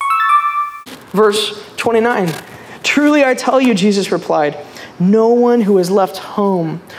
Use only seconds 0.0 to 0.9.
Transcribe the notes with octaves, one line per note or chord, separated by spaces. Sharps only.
C#6
E6
A6
D6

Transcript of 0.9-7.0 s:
Verse 29 Truly I tell you, Jesus replied, no one who has left home,